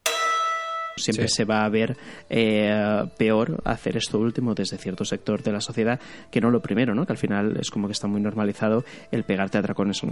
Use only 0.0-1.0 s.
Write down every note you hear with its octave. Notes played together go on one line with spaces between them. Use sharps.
E5